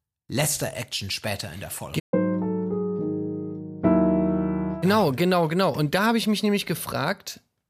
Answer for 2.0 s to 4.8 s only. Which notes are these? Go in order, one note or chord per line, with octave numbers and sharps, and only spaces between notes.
G#2 F#3 C5
A4
G#4
G#2 D#3 F#3
D#2 D#3 F#3 E4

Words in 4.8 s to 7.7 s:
Genau, genau, genau. Und da habe ich mich nämlich gefragt,